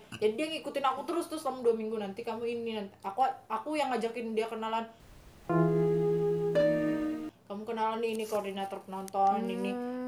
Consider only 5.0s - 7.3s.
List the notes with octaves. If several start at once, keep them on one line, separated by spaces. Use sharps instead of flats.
E3 F4 G#4
A#3 D#4 D5